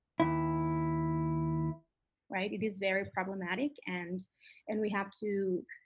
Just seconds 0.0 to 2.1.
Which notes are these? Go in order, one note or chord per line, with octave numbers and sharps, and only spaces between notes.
D#2 E4